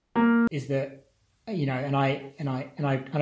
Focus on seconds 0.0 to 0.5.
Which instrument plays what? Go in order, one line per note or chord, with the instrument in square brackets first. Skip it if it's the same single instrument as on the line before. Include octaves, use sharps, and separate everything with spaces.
[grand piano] A#3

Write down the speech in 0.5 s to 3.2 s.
is that you know, and I and I and I and